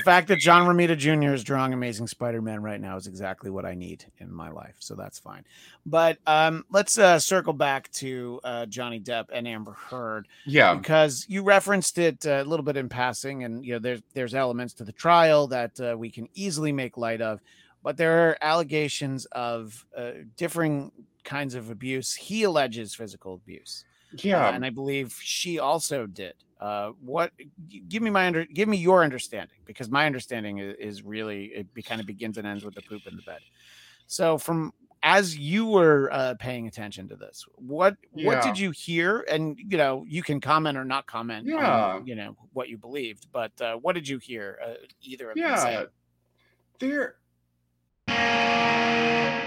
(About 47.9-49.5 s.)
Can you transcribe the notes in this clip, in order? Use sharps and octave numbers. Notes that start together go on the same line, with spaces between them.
A#3 C#4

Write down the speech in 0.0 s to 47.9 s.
fact that John Romita Jr. is drawing Amazing Spider-Man right now is exactly what I need in my life, so that's fine. But um, let's uh, circle back to uh, Johnny Depp and Amber Heard yeah, because you referenced it uh, a little bit in passing, and you know there's there's elements to the trial that uh, we can easily make light of. but there are allegations of uh, differing kinds of abuse. He alleges physical abuse. Yeah, Uh, and I believe she also did. Uh, what? Give me my under. Give me your understanding because my understanding is, is really it be, kind of begins and ends with the poop in the bed. So, from as you were uh, paying attention to this, what what did you hear? And you know, you can comment or not comment. Yeah. on, you know what you believed, but uh, what did you hear? Uh, either of them say? yeah there